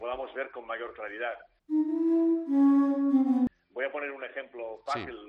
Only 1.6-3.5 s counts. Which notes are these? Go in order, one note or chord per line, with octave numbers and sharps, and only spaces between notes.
D#4
E4
C#4
C4
B3